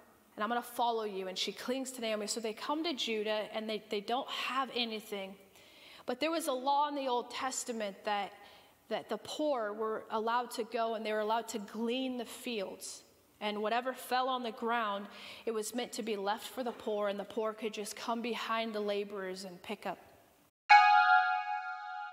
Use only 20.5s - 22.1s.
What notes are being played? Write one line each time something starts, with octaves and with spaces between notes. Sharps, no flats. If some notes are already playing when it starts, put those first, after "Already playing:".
F#5 G#5 D#6 F6